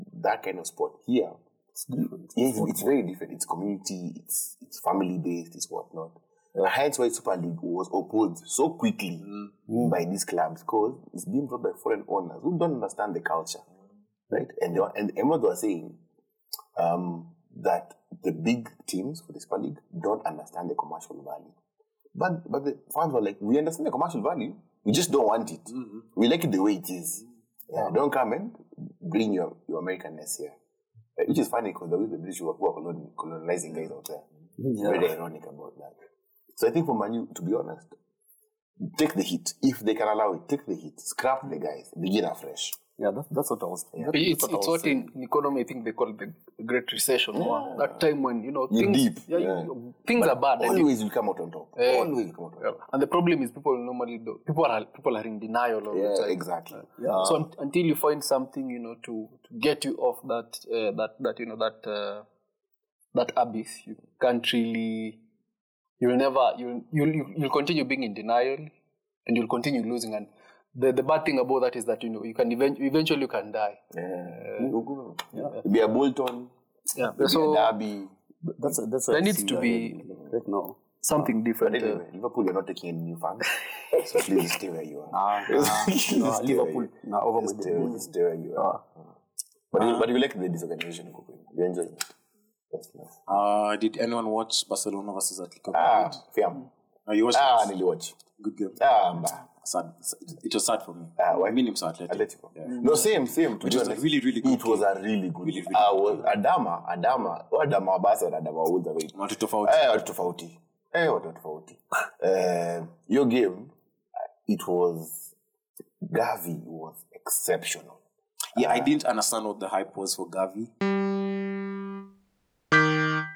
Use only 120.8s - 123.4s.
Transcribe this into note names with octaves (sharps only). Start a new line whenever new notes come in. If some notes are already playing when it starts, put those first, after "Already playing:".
G3
D#3 D6 G6 B6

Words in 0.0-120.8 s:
that kind of sport here, it's mm-hmm. different yeah, it's, it's very different. It's community, it's it's family based, it's whatnot. And hence why Super League was opposed so quickly mm-hmm. mm. by these clubs because it's being brought by foreign owners who don't understand the culture, mm-hmm. right? And they, were- and Emma was saying um, that the big teams for the Super League don't understand the commercial value. But but the fans were like, we understand the commercial value, we just don't want it. We like it the way it is. Yeah, don't come and bring your, your Americanness here. Uh, Which is funny because the way the British were, were colon- colonizing guys out there. Very ironic about that. So I think for Manu, to be honest, take the hit. If they can allow it, take the hit. Scrap the guys. Begin afresh. Yeah that's, that's what I was that- It's, that's it's what in, in economy I think they call the Great Recession. That time when you know You're things, deep, yeah, yeah. you- things are bad. and you- Always will come out on top. Yeah. Always will come out on yeah. top. And the problem is people normally do people are people are in denial all the Yeah, time. exactly. yeah So un- until you find something, you know, to, to get you off that uh, that that you know that uh, that abyss, you can't really. You'll never. You'll you'll you'll you'll continue being in denial, and you'll continue losing. And the the bad thing about that is that you know you can event- eventually you can die. Yeah. Be a Bolton, Yeah. be So a Derby. that's that's what I see. there needs to be right now something But different. uh, anyway, Liverpool, you're not taking any new fans. so please stay where you are. Ah, nah, Stay nah, Liverpool you- nah, over Stay, with the stay where you are. But, you, but you like the disorganization of You enjoy it. That's nice. Uh, did anyone watch Barcelona versus Atletico Ah, Madrid? Uh, you watched Ah, niliwatch. Good game. Ah. Sad. It was sad for me. Ah, why? I mean, Atletico. Atletico. Yeah. No, same, same. Which was a really, really good It was a really good. Really, really Ah, was Adama, Adama, oh, Adama wa na Adama wa Wolves. Watu tofauti. Eh, watu tofauti. Eh, watu tofauti. Eh, your game, it was Gavi was exceptional. Yeah, I didn't understand what the hype was for Gavi.